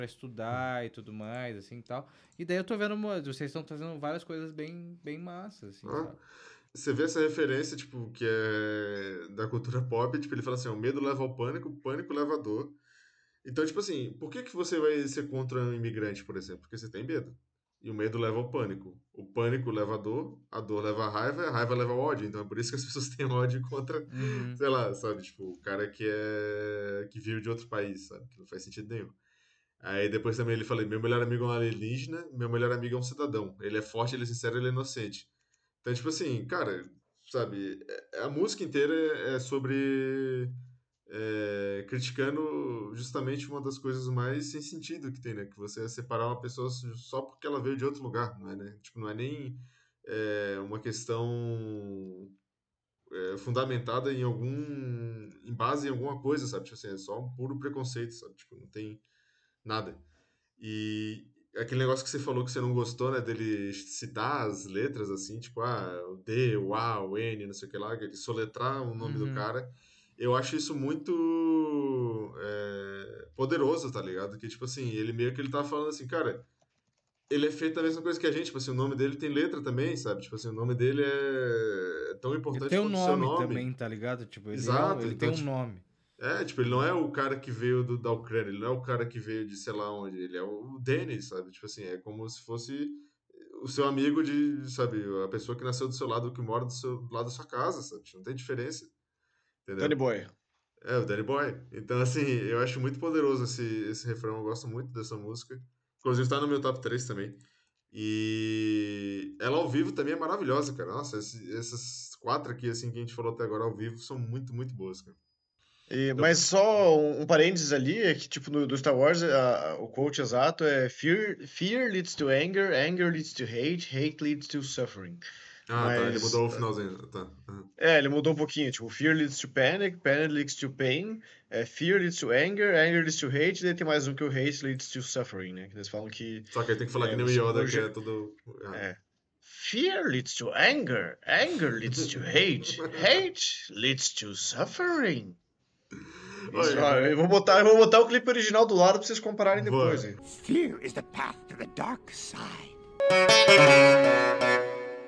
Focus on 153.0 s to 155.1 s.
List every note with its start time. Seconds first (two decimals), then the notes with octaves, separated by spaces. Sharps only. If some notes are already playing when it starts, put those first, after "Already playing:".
Already playing: C#5
153.10 F#3
153.29 A3
153.48 G3
153.58 D3
153.67 C#3
154.04 B2
154.41 B2